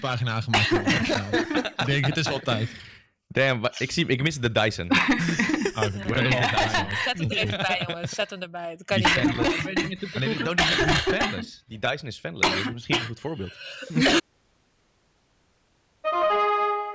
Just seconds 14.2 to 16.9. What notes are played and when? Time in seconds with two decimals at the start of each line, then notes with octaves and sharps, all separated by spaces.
16.04 D#5
16.13 F4
16.22 D#5
16.30 G#4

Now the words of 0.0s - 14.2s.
pagina aangemaakt. ik denk, het is wel tijd. Damn, ik, zie, ik mis de Dyson. Oh, zet hem er even bij, jongens. Zet hem erbij. Dat kan niet Nee, no, die, fanless. Die Dyson is fanless. Dat is misschien een goed voorbeeld.